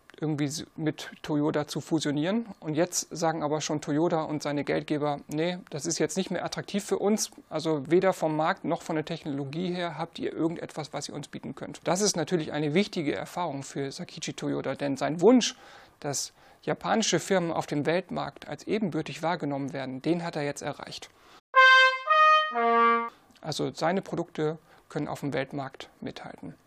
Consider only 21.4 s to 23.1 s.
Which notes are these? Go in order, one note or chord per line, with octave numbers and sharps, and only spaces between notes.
C5
D#5
A#3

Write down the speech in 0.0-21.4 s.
irgendwie mit Toyota zu fusionieren. Und jetzt sagen aber schon Toyota und seine Geldgeber, nee, das ist jetzt nicht mehr attraktiv für uns. Also weder vom Markt noch von der Technologie her habt ihr irgendetwas, was ihr uns bieten könnt. Das ist natürlich eine wichtige Erfahrung für Sakichi Toyota, denn sein Wunsch, dass japanische Firmen auf dem Weltmarkt als ebenbürtig wahrgenommen werden, den hat er jetzt erreicht.